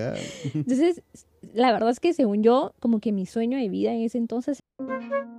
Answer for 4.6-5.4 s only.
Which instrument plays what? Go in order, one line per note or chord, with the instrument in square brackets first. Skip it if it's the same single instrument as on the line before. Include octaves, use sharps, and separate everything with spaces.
[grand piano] C4
[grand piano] A#3 [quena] C5
[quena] C#5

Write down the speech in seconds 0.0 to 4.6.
Entonces, la verdad es que según yo, como que mi sueño de vida en ese entonces